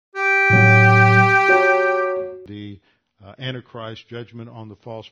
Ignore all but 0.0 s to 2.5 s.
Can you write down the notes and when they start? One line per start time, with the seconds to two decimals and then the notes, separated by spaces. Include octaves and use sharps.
0.15 G4
0.50 A2 F#3
1.49 F#4 C#5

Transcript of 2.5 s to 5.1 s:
the uh, Antichrist, judgment on the false